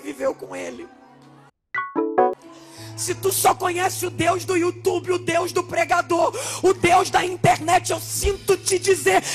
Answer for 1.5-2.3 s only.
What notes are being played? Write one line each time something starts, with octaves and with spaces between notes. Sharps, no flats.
C#6 F#6 B6
D4 E4 A4
B3 F#4 A4 C#5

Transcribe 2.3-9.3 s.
Se tu só conhece o Deus do YouTube, o Deus do pregador, o Deus da internet, eu sinto te dizer